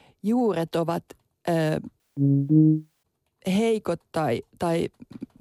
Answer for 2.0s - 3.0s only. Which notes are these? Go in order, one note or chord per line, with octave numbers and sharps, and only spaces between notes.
C#3
D#3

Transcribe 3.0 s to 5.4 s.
heikot tai, tai